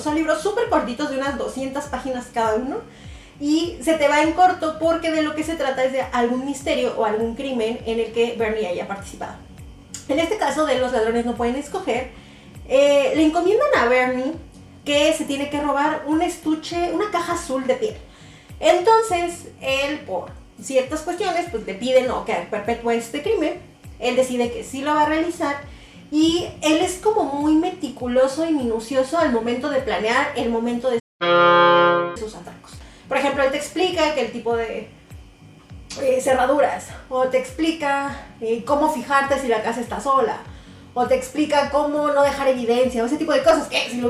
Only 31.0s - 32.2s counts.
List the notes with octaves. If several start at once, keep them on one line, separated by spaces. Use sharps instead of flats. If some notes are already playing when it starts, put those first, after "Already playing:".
C#3 F3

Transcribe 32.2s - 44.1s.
sus atracos. Por ejemplo, él te explica que el tipo de eh, cerraduras, o te explica eh, cómo fijarte si la casa está sola, o te explica cómo no dejar evidencia, o ese tipo de cosas que si lo